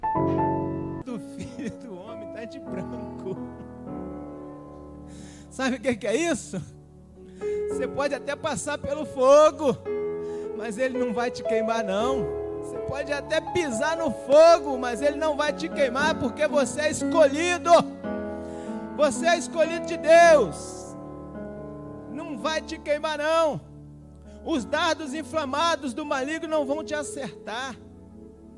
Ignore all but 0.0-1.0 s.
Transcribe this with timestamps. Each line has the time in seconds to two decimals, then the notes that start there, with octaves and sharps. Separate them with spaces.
0.03 A5
0.15 F#2 C#3 E3 B5
0.38 A5